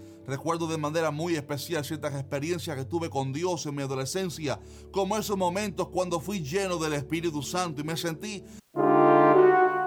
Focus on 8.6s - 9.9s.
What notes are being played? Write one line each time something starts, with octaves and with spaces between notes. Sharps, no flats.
D3 G#3 D#4 F4 G4
F#4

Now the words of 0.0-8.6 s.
Recuerdo de manera muy especial ciertas experiencias que tuve con Dios en mi adolescencia, como esos momentos cuando fui lleno del Espíritu Santo y me sentí